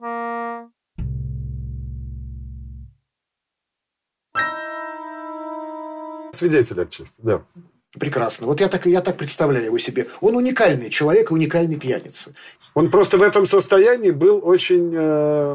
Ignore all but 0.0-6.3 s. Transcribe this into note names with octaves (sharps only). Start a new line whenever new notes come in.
A#3
C2 A2
D#4 E4 E6 G6 A#6